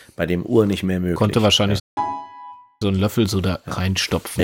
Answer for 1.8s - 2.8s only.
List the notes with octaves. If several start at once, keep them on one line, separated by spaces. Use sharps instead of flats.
G#5 B5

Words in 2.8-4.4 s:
so einen Löffel so da reinstopfen.